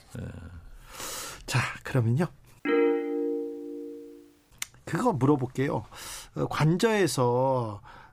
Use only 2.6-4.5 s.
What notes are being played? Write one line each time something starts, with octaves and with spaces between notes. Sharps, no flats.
D4 F4 A#4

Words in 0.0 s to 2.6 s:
네. 자 그러면요